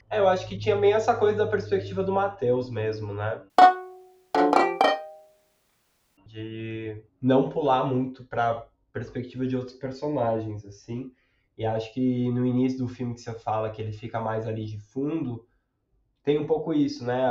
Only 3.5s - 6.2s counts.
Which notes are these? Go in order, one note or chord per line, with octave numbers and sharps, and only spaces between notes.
F#4
D3 F3 F#3
F3 G4
D#5 G5